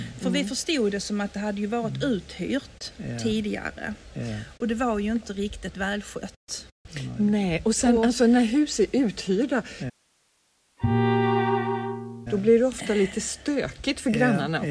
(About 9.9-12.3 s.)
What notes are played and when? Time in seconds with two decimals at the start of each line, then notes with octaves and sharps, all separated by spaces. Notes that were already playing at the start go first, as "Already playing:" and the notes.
10.84 A#2 F#4 G4 A#5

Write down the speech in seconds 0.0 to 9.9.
För vi Mm. förstod det som att det hade ju varit uthyrt Ja. tidigare. Ja, Och det var ju inte riktigt välskött. Nej. Och sen Och- alltså när hus är uthyrda Ja.